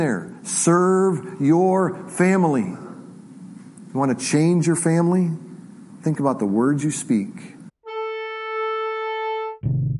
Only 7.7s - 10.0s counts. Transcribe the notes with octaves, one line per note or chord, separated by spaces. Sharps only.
A4
A1 C3 D#3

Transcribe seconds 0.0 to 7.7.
there. Serve your family. You want to change your family? Think about the words you speak